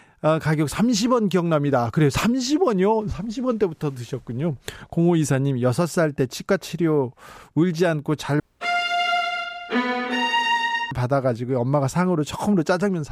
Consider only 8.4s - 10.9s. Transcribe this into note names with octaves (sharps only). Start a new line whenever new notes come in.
F5
B3
A#5